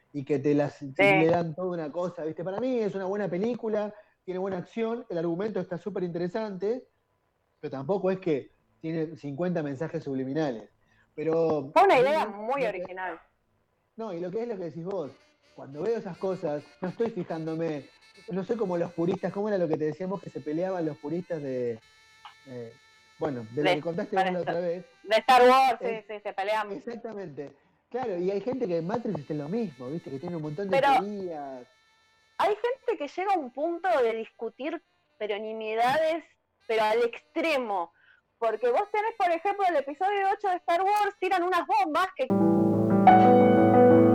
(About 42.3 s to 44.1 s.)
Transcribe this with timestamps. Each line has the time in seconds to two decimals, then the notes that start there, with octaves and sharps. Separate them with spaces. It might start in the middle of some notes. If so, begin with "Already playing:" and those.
Already playing: A2 G3
42.40 E3
42.56 A2
42.73 A2
42.90 G3
43.07 A2 F#5
43.23 B3
43.40 A2
43.57 A2
43.74 B3
43.90 A2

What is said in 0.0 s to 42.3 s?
y que te las le dan toda una cosa, viste. Para mí es una buena película, tiene buena acción, el argumento está súper interesante, pero tampoco es que tiene 50 mensajes subliminales. Pero Fue una idea muy original. no, y lo que es lo que decís vos, cuando veo esas cosas, no estoy fijándome, no soy como los puristas, ¿cómo era lo que te decíamos que se peleaban los puristas de, eh, bueno, de lo que contaste la otra vez? De Star Wars, sí, Eh, sí, se pelean. Exactamente. Claro, y hay gente que en Matrix está lo mismo, ¿viste? Que tiene un montón de Pero- teorías. Hay gente que llega a un punto de discutir peronimidades, pero al extremo. Porque vos tenés, por ejemplo, el episodio 8 de Star Wars, tiran unas bombas que